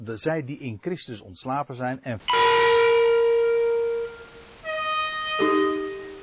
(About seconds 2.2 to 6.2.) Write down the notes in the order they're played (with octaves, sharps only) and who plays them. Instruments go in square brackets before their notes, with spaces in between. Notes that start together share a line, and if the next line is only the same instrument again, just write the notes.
[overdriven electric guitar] A#4 B5
[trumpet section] D#5
[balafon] D#4 G4 A4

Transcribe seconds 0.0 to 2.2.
de zij die in Christus ontslapen zijn, en